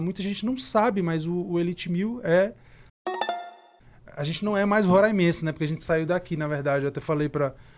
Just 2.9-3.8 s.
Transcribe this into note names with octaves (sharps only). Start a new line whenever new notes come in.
F#4
A#5
A5
F5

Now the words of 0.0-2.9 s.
Muita gente não sabe, mas o, o Elite Mil é.